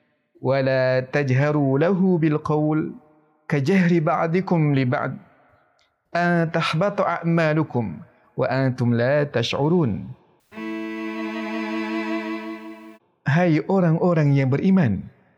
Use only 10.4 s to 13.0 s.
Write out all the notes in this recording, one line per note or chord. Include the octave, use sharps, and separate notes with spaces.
A3 E4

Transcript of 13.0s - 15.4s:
Hai orang-orang yang beriman,